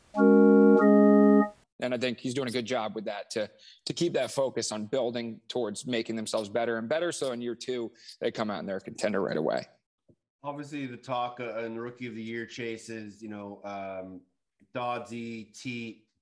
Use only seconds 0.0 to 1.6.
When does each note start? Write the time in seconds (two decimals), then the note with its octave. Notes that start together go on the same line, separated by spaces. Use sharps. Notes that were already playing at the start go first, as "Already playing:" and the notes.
0.16 G#3 C#4 F#4 A#4
0.79 G#3 C#4 G#4 D#5